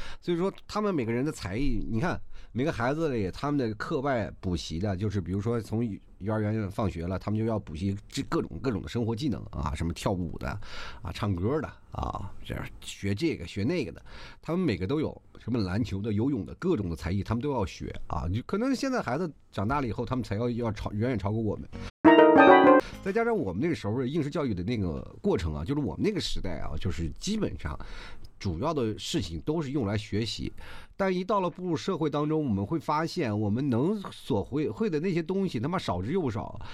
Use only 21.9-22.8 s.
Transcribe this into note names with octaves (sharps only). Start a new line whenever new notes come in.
D#4 E4 A#4 A#5
A4 A#4 D#5
C#4 D5 G5 A5 D#6
F#4 C#5 G5 B5
D4 C5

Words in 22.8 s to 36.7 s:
再加上我们那个时候应试教育的那个过程啊，就是我们那个时代啊，就是基本上。主要的事情都是用来学习，但一到了步入社会当中，我们会发现我们能所会会的那些东西他妈少之又少，